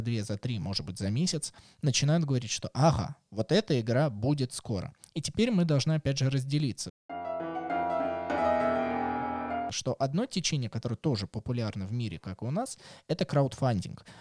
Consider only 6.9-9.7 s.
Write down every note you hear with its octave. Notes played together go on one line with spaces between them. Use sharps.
F2 F5
E5
E3
F#5
F2 F5
E5
F2
E2 D5
E5
D#5
E1 E5
G5
E1
E1
F5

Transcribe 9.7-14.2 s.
что одно течение, которое тоже популярно в мире, как и у нас, это краудфандинг.